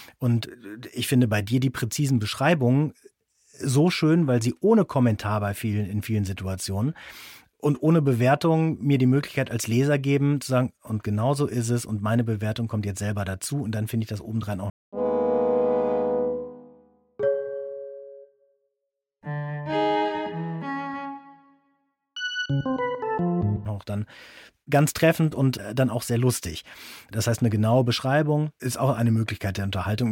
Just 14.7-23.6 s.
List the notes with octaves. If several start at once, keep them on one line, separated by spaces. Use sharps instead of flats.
D#2 G#3 A#3 B3 B4
G#4 C#5
D3
D#4 G#4
E3
C#4
F#6
C#3
C4
B4
A4
F3
G#2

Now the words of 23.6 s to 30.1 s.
noch dann ganz treffend und äh, dann auch sehr lustig. Das heißt, eine genaue Beschreibung ist auch eine Möglichkeit der Unterhaltung.